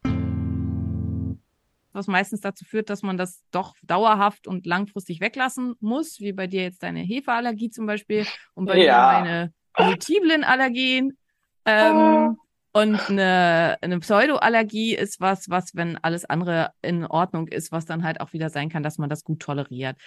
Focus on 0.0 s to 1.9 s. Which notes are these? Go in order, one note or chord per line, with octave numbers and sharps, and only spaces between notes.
F2 A2 D3 C4